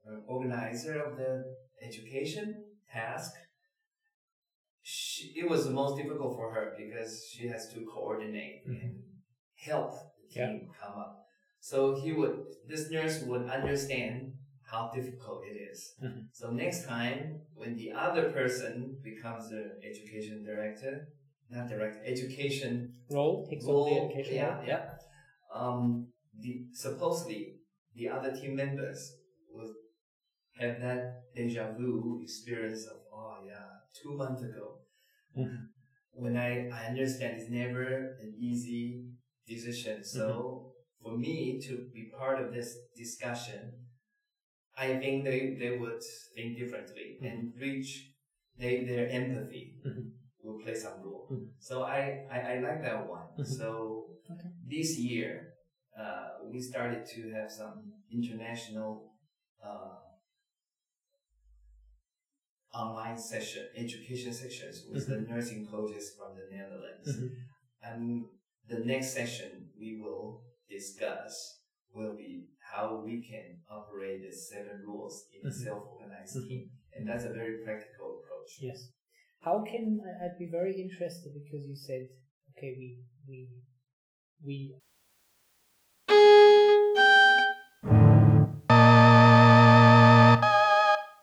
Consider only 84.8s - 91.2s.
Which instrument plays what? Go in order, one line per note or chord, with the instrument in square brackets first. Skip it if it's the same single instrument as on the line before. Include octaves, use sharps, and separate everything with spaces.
[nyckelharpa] G#4
G5
[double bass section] F2 A2 D3 D#3
[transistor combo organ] A#2 D#5 A5
D#5 G#5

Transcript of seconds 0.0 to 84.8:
uh, organizer of the education task, she, it was the most difficult for her because she has to coordinate Mhm. and help the team come up. So he would, this nurse would understand how difficult it is. Mhm. So next time, when the other person becomes the education director, not director, education Role takes over the education. yeah, role. yeah. Um, the supposedly the other team members will have that deja vu experience of oh yeah, two months ago. Mhm. When I I understand it's never an easy decision. So Mm-hmm. for me to be part of this discussion, I think they they would think differently and reach they their empathy Mhm. will play some role. Mhm. So I, I, I like that one. Mhm. So Okay. this year, uh, we started to have some international uh, online session, education sessions with the nursing coaches from the Netherlands. Mhm. And the next session we will discuss will be how we can operate the seven rules in a Mhm. self-organized Mhm. team. And that's a very practical approach. Yes. How can I- I'd be very interested because you said okay we we we